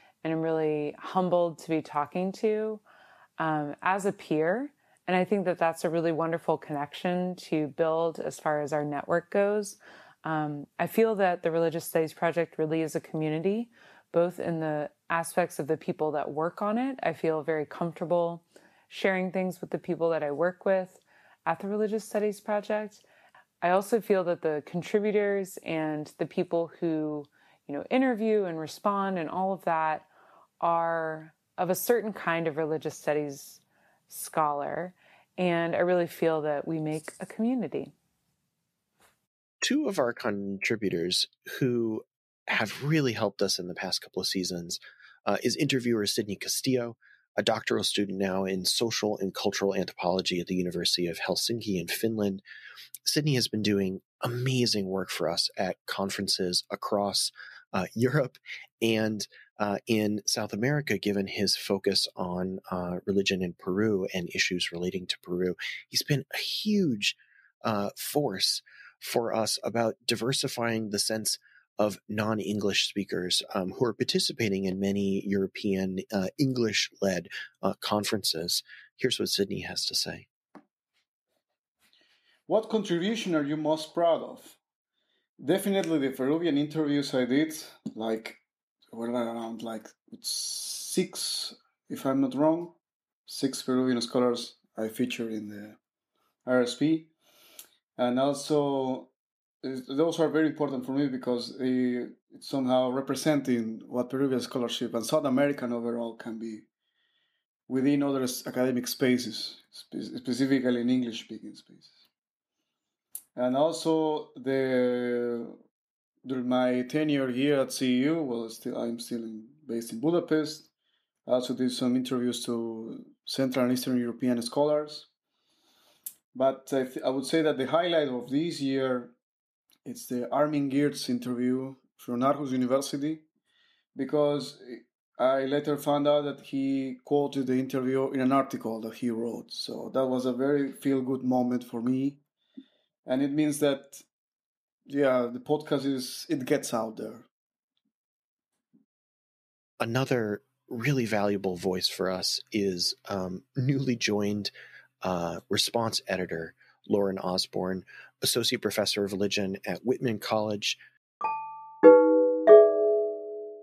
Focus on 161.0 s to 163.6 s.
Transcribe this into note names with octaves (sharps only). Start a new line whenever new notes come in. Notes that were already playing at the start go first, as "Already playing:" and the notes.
A5 D6
D#4 G4 B4
G#4 D5 E5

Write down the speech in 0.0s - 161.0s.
and I'm really humbled to be talking to um, as a peer. And I think that that's a really wonderful connection to build as far as our network goes. Um, I feel that the Religious Studies Project really is a community both in the aspects of the people that work on it. I feel very comfortable sharing things with the people that I work with at the Religious Studies Project. I also feel that the contributors and the people who, you know, interview and respond and all of that are of a certain kind of religious studies scholar. And I really feel that we make a community. Two of our contributors who have really helped us in the past couple of seasons uh, is interviewer Sidney Castillo, a doctoral student now in social and cultural anthropology at the University of Helsinki in Finland. Sydney has been doing amazing work for us at conferences across uh, Europe and uh, in South America, given his focus on uh, religion in Peru and issues relating to Peru. He's been a huge uh, force for us about diversifying the sense of non-English speakers um, who are participating in many European uh, English-led uh, conferences. Here's what Sidney has to say. What contribution are you most proud of? Definitely the Peruvian interviews I did, like were around like six, if I'm not wrong, six Peruvian scholars I featured in the RSP, and also those are very important for me because it's somehow representing what Peruvian scholarship and South American overall can be within other academic spaces, specifically in English speaking spaces. And also the during my tenure here at CEU, well, still I'm still in, based in Budapest. I also did some interviews to Central and Eastern European scholars. But I, th- I would say that the highlight of this year it's the Armin Geertz interview from Aarhus University because I later found out that he quoted the interview in an article that he wrote. So that was a very feel good moment for me. And it means that, yeah, the podcast is, it gets out there. Another really valuable voice for us is um, newly joined uh, response editor Lauren Osborne, associate professor of religion at Whitman College